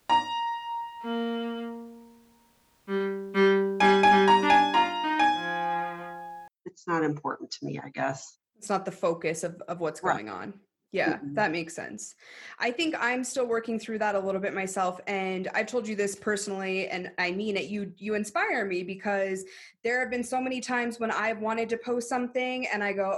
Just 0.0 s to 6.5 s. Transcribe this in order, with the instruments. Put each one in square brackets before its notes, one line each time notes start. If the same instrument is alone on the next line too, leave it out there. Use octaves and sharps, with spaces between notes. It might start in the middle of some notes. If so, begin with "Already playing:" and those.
[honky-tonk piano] A#5
[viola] A#3
G3
G3
[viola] G3 [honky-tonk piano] G#5
[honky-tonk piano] G#5
[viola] G3
[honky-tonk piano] A#5
[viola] D4
[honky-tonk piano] G#5
[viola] F4 [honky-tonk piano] A#5
[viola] D#4
[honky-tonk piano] G#5
[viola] F3